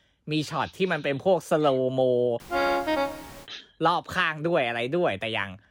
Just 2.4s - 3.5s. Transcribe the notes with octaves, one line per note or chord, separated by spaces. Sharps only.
C#4 F4
D#4
C#4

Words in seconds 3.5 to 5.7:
รอบข้างด้วยอะไรด้วย แต่อย่าง